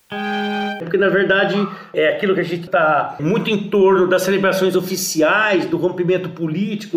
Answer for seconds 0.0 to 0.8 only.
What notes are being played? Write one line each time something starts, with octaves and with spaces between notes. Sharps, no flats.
G#3 G5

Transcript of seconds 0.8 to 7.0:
Porque na verdade é aquilo que a gente está muito em torno das celebrações oficiais, do rompimento político,